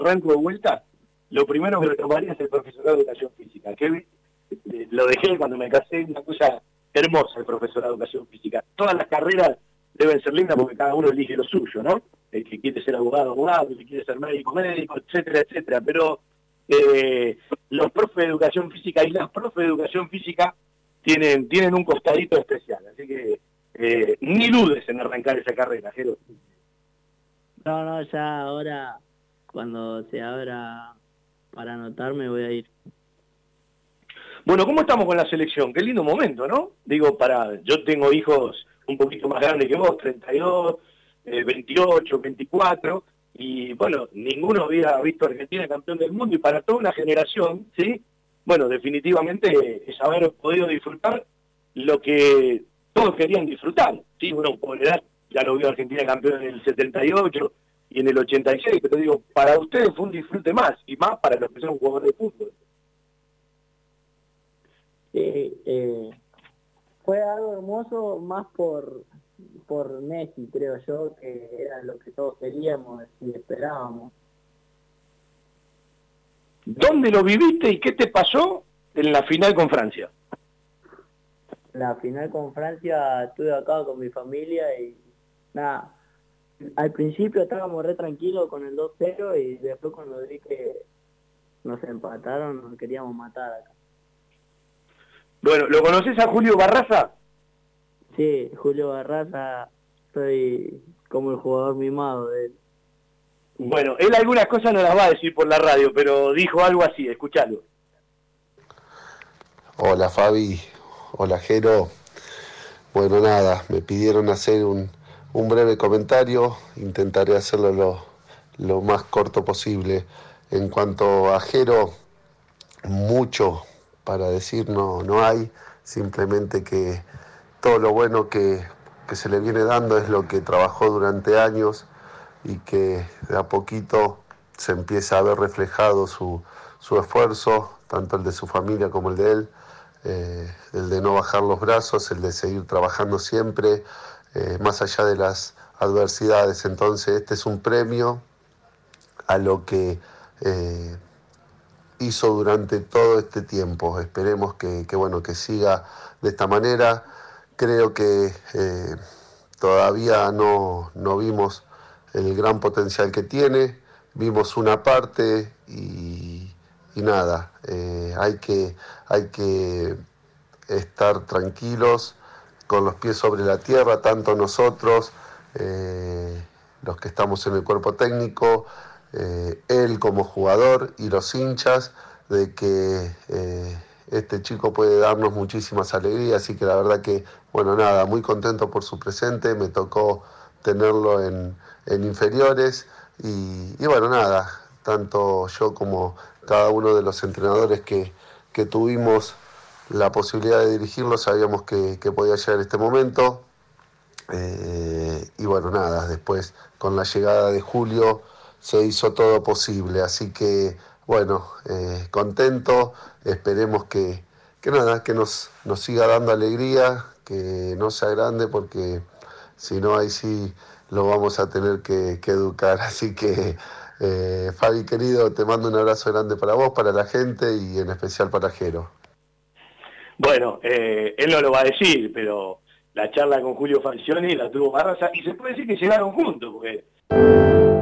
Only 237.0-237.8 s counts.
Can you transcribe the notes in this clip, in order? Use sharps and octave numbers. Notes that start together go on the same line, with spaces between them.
G1 F2 A3 G4 E5 G5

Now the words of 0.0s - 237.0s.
arranco de vuelta, lo primero que retomaría es el profesorado de educación física. Qué, eh, lo dejé cuando me casé, una cosa hermosa el profesor de educación física. Todas las carreras deben ser lindas porque cada uno elige lo suyo, ¿no? El que quiere ser abogado, abogado, el que quiere ser médico, médico, etcétera, etcétera. Pero eh, los profes de educación física y las profes de educación física tienen, tienen un costadito especial. Así que eh, ni dudes en arrancar esa carrera, Jero. No, no, ya ahora, cuando se abra para anotarme, voy a ir. Bueno, ¿cómo estamos con la selección? Qué lindo momento, ¿no? Digo, para, yo tengo hijos un poquito más grandes que vos, 32, eh, 28, 24, y bueno, ninguno había visto a Argentina campeón del mundo, y para toda una generación, ¿sí? Bueno, definitivamente es haber podido disfrutar lo que todos querían disfrutar, ¿sí? Bueno, por edad ya lo vio Argentina campeón en el 78 y en el 86, pero digo, para ustedes fue un disfrute más, y más para los que son jugadores de fútbol. Eh, fue algo hermoso más por por Messi, creo yo, que era lo que todos queríamos y esperábamos. ¿Dónde lo viviste y qué te pasó en la final con Francia? La final con Francia estuve acá con mi familia y nada, al principio estábamos re tranquilos con el 2-0 y después cuando vi que nos empataron nos queríamos matar acá. Bueno, ¿lo conoces a Julio Barraza? Sí, Julio Barraza, soy como el jugador mimado de él. Bueno, él algunas cosas no las va a decir por la radio, pero dijo algo así, escuchalo. Hola Fabi, hola Jero. Bueno, nada, me pidieron hacer un, un breve comentario, intentaré hacerlo lo, lo más corto posible. En cuanto a Jero, mucho para decir no, no hay, simplemente que todo lo bueno que, que se le viene dando es lo que trabajó durante años y que de a poquito se empieza a ver reflejado su, su esfuerzo, tanto el de su familia como el de él, eh, el de no bajar los brazos, el de seguir trabajando siempre, eh, más allá de las adversidades. Entonces este es un premio a lo que eh, hizo durante todo este tiempo. Esperemos que, que, bueno, que siga de esta manera. Creo que eh, todavía no, no vimos el gran potencial que tiene, vimos una parte y, nada, eh, hay, que, hay que estar tranquilos con los pies sobre la tierra, tanto nosotros, eh, los que estamos en el cuerpo técnico, él como jugador y los hinchas, de que este chico puede darnos muchísimas alegrías, así que la verdad que, bueno, nada, muy contento por su presente, me tocó tenerlo en, en inferiores y, bueno, nada, tanto yo como cada uno de los entrenadores que, que tuvimos la posibilidad de dirigirlo, sabíamos que, que podía llegar este momento. Eh, y bueno, nada, después con la llegada de Julio se hizo todo posible. Así que, bueno, eh, contento, esperemos que, que nada, que nos, nos siga dando alegría, que no sea grande, porque si no, ahí sí lo vamos a tener que, educar. Así que, eh, Fabi querido, te mando un abrazo grande para vos, para la gente y en especial para Jero. Bueno, eh, él no lo va a decir, pero la charla con Julio Falcioni la tuvo Barraza y se puede decir que llegaron juntos, porque